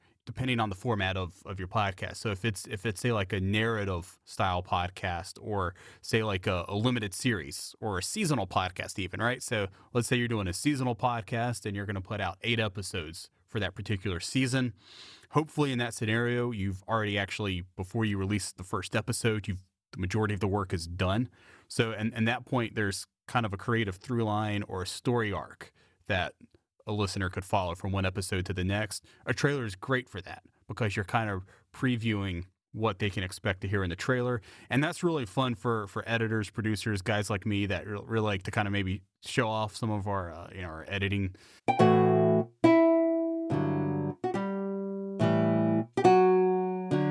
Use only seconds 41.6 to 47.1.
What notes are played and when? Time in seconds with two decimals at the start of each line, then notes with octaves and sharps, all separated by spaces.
41.68 G5
41.79 A2 E3 A3 F#4 F#5
42.64 E4 E5
43.50 G2 D3 F#3
44.24 F#4
44.34 G3 G4
45.20 A2 E3 G3
45.97 G4
46.04 F#3 F#4
46.91 D3 F#3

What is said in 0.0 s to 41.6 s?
depending on the format of, of your podcast. So if it's if it's say like a narrative style podcast or say like a, a, limited series or a seasonal podcast even, right? So let's say you're doing a seasonal podcast and you're going to put out 8 episodes for that particular season. Hopefully in that scenario, you've already actually before you release the first episode, you've the majority of the work is done. So and and that point there's kind of a creative through line or a story arc that a listener could follow from one episode to the next. A trailer is great for that because you're kind of previewing what they can expect to hear in the trailer, and that's really fun for for editors, producers, guys like me that really like to kind of maybe show off some of our uh, you know our editing